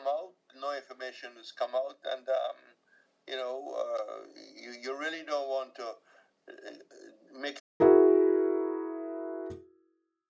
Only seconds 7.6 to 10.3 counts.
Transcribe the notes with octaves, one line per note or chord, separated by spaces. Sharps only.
E4 F#4 G#4 A#4